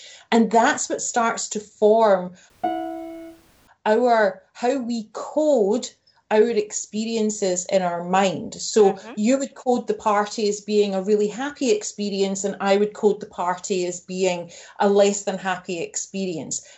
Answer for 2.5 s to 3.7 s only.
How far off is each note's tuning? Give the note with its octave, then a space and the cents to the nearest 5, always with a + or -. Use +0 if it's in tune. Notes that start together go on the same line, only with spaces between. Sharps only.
E4 +0 F#5 -35